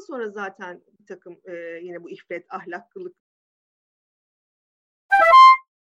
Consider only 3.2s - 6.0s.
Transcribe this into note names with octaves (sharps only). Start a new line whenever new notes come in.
G5
E5
C6